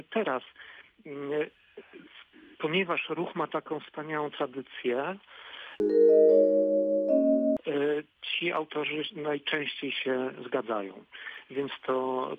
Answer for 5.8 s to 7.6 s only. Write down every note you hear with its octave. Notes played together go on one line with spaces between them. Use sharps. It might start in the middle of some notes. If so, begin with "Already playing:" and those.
Already playing: G#3 D#4 F#4 G#4
A#4
D#5
G#3 D#4 F#4 C#5
A#3 C#4 F#4 D#5